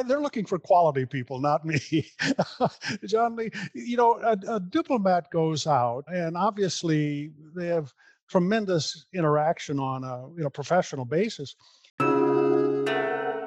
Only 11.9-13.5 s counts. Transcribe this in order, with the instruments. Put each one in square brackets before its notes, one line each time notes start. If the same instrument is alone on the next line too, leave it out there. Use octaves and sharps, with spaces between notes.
[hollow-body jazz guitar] C#3 [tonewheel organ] D#4 F4 F#4 [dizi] G#4 [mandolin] E6
[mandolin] A3 C4 [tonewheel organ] A#4 F#5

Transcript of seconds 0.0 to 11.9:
They're looking for quality people, not me. John Lee, you know, a, a diplomat goes out, and obviously they have tremendous interaction on a you know professional basis,